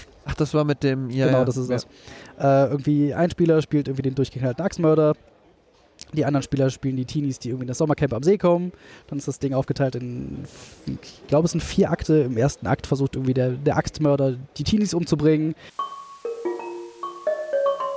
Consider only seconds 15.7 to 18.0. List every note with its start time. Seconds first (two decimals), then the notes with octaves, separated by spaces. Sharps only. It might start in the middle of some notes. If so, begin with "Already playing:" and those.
15.79 C#6
16.25 A#4
16.45 F4
16.59 A#5
17.03 C#6
17.27 D#5
17.53 C#5
17.66 C#6
17.80 C6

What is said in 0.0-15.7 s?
Ach, das war mit dem. Ja, genau, ja. das ist das. Äh, irgendwie ein Spieler spielt irgendwie den durchgeknallten Axtmörder. Die anderen Spieler spielen die Teenies, die irgendwie in das Sommercamp am See kommen. Dann ist das Ding aufgeteilt in, ich glaube, es sind vier Akte. Im ersten Akt versucht irgendwie der, der Axtmörder die Teenies umzubringen.